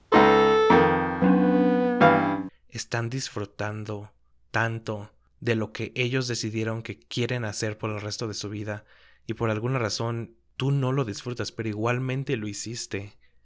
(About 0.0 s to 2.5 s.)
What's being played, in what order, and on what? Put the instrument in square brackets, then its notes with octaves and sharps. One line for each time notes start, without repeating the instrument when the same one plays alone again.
[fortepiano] C#2 D#4 C6 [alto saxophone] A4 [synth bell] B4
[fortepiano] F2 D#3
[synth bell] F#3 C#4 D4 [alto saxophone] B3
[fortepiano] G2 E3 F5